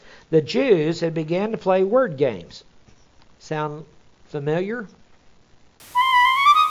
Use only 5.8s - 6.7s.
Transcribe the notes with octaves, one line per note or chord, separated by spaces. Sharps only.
B5
C6
B5
C6
C#6
D6
D#6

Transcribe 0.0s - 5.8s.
The Jews had began to play word games. Sound familiar?